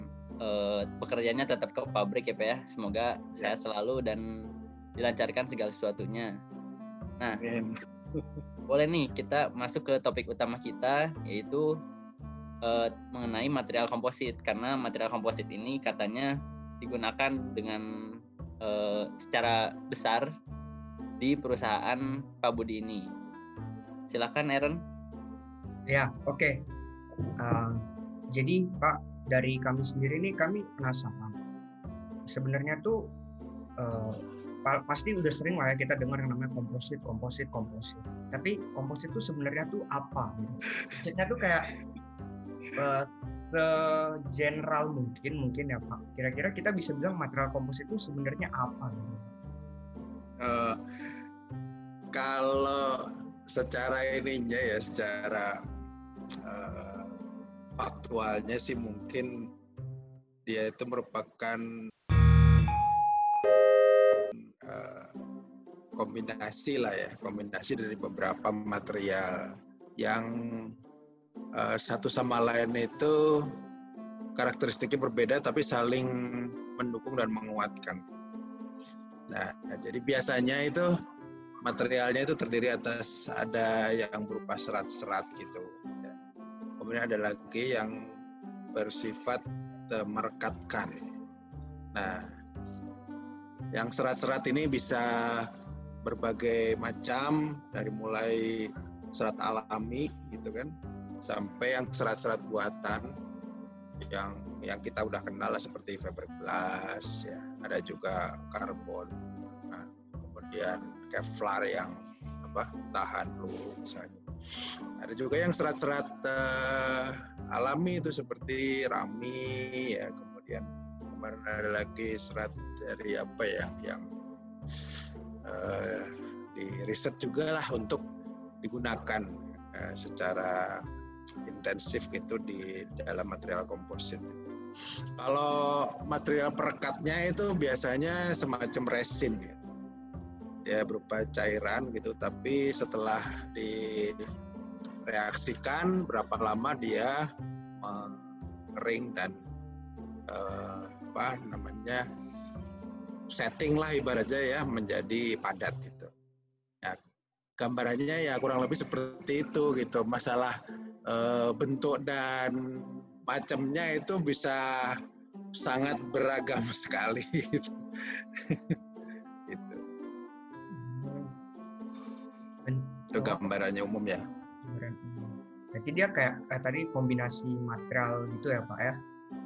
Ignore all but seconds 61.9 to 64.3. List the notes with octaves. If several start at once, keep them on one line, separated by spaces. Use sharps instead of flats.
D2 A2 D#3
G#5
G#4 C5 D#5